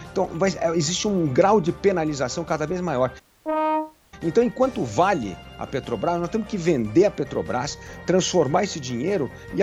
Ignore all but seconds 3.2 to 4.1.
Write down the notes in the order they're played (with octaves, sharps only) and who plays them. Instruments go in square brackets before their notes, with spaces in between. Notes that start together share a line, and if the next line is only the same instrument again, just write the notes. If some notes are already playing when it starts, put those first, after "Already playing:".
[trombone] D#4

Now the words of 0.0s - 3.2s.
Então, é, existe um grau de penalização cada vez maior.